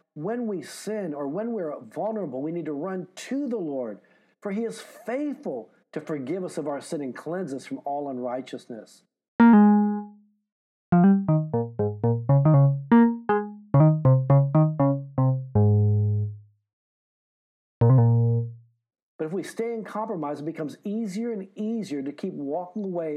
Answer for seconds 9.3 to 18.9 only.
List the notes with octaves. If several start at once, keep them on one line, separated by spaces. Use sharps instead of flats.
A#3
G#3
F3
G3
D#3
A#2
G#2
A#2
C#3
D#3
C#3
A#3
G#3
C#3
D#3
C3
C#3
D#3
C#3
C3
G#2
A#2
C3
A#2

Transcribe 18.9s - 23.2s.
But if we stay in compromise, it becomes easier and easier to keep walking away